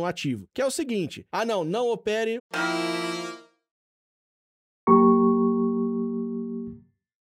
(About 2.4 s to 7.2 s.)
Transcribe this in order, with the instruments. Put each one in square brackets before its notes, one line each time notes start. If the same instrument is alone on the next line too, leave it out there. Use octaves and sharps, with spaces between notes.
[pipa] D#3 [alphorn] F3 [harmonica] A#3 [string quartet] E4
[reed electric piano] F#3 A#3 G4 A#5 C#6